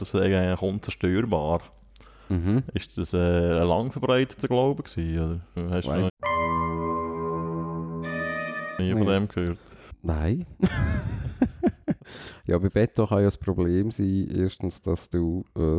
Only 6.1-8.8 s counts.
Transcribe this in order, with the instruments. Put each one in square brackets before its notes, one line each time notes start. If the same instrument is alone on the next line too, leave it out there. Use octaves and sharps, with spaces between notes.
[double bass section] E2 [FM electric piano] D5 B5 C6
[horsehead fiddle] D5 D#5